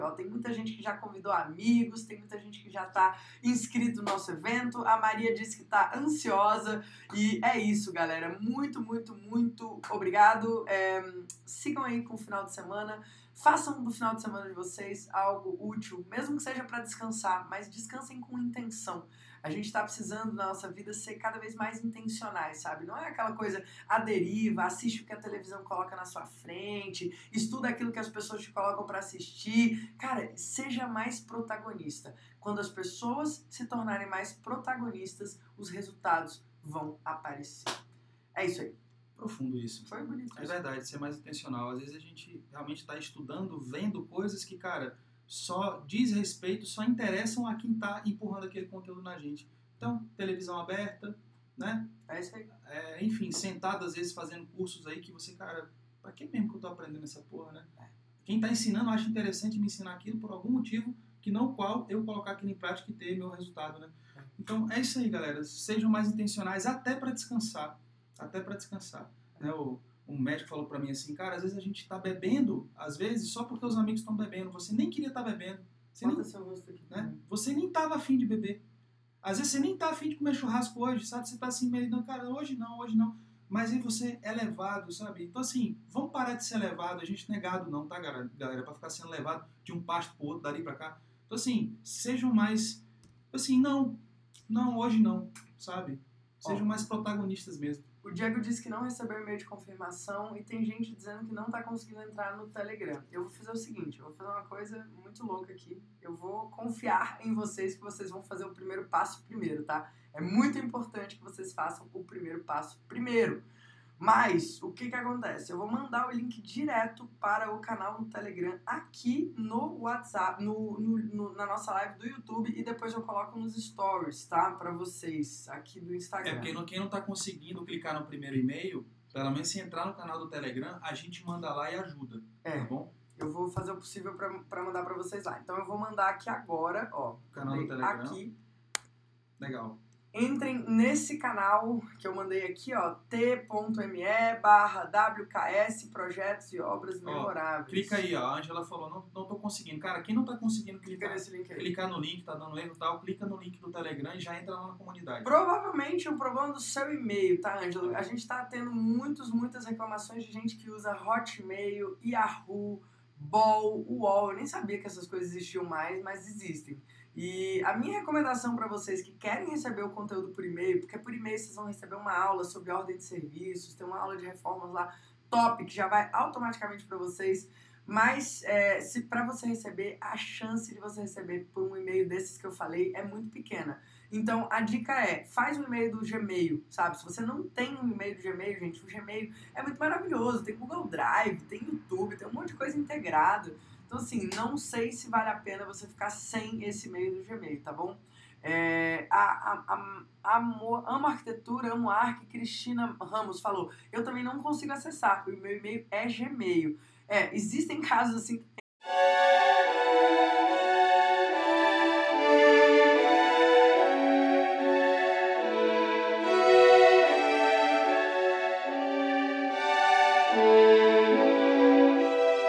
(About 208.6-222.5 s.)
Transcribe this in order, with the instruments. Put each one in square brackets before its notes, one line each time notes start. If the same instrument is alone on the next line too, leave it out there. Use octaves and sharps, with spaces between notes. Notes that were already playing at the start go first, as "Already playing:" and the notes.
[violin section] G4 C#5 F#5 A5
E4 B4 F#5 A5
F#4 C#5 F#5 A5
E4 G4 D5 A5
D4 A4 D5
E4 B4 F#5 A5
C#4 F#4 C#5 E5 G5
F#4 C#5 E5 A5
A3 E4 B4
F#4 B4 E5
D4 A4 E5 G5
F#4 C#5 E5 A5
C#4 G4 D5
G4 D5 F#5 A5
A3 E4 A4
C#4 E4 G4 B4
G4 B4 E5